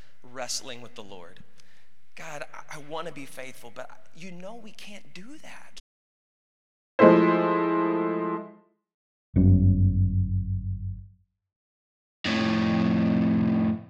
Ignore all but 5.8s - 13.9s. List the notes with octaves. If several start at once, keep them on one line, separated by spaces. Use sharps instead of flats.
F3 G#3 A3 E4 C5
G1 F#2 F#3 C#4
F2 A2